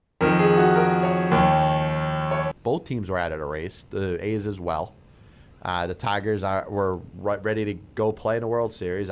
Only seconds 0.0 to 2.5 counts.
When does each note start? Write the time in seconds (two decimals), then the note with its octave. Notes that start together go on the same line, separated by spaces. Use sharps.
0.21 F2 D#3 A#4
0.39 G#4
0.57 F#4
0.76 A#4
1.03 C#5
1.31 D#2 D#3
2.31 C#5